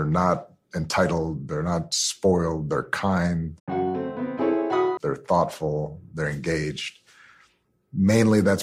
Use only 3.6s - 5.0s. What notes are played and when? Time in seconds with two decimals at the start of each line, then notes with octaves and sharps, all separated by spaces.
3.68 F#2 F#4 F#5
3.94 A3 C4
4.17 B3 C4
4.37 C4 E4 G#4 A4 C#5
4.70 F#4 F#5 B5 D#6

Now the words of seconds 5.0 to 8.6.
They're thoughtful. They're engaged. Mainly that's